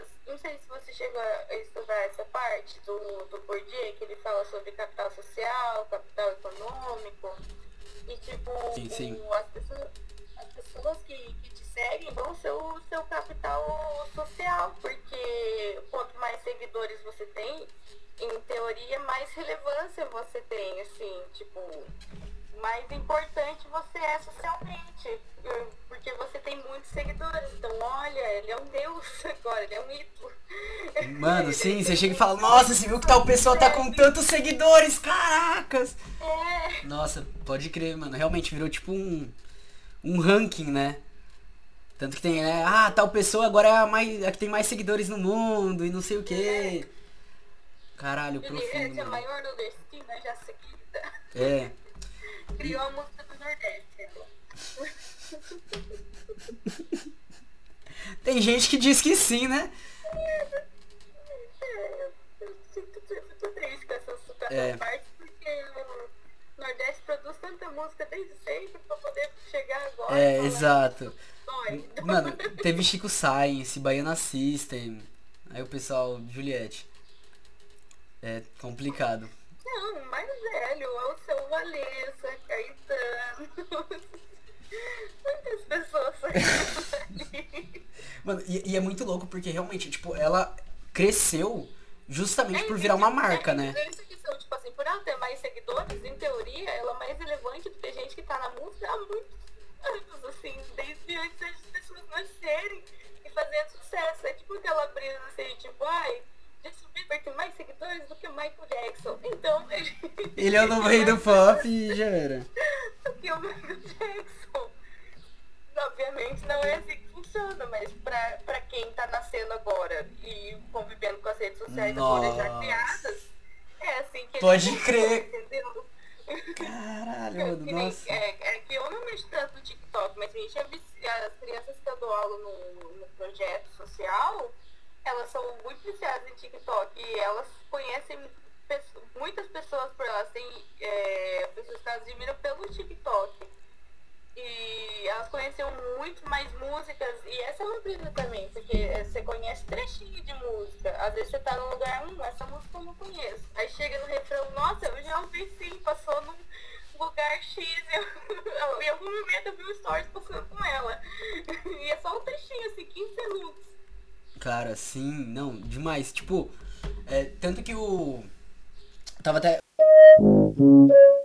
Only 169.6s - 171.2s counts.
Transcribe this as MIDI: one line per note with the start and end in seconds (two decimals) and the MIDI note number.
169.80 170.13 75
170.19 170.43 32
170.59 170.83 49
170.90 171.14 73